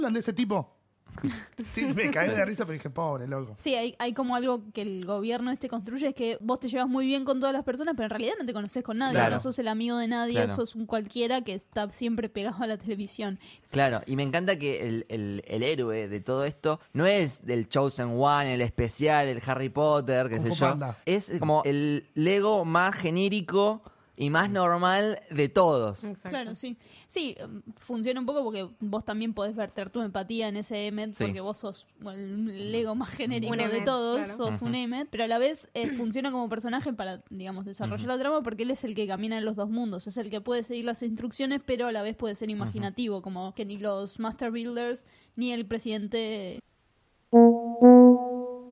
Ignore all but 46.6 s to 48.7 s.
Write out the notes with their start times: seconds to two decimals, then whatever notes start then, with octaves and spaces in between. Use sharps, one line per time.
47.34 A#3
47.82 B3